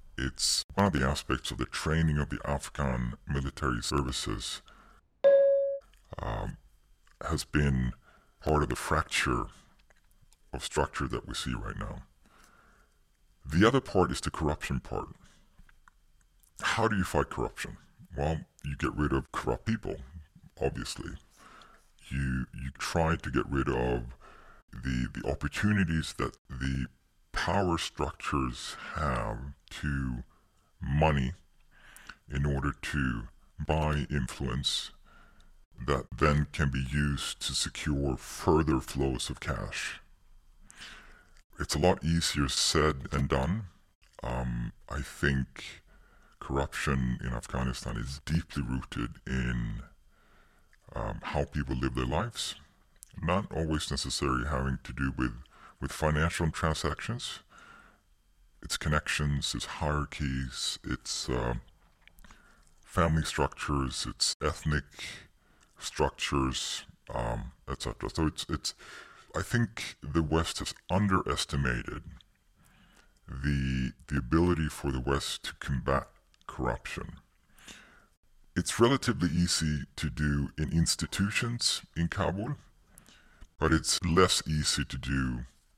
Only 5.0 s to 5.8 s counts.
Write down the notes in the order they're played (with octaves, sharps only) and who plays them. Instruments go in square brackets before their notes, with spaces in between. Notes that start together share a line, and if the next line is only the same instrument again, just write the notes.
[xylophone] C#5